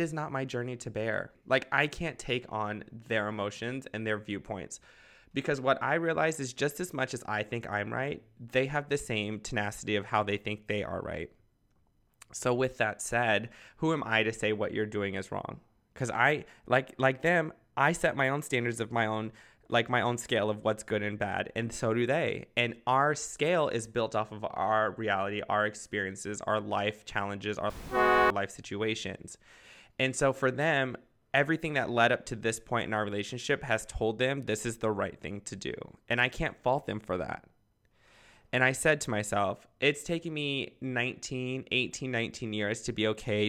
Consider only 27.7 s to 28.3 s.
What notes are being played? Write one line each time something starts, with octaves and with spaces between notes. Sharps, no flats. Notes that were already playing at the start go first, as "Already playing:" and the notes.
G#3 B3 F#4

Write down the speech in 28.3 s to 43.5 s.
life situations. And so for them, everything that led up to this point in our relationship has told them this is the right thing to do. And I can't fault them for that. And I said to myself, it's taken me 19, 18, 19 years to be okay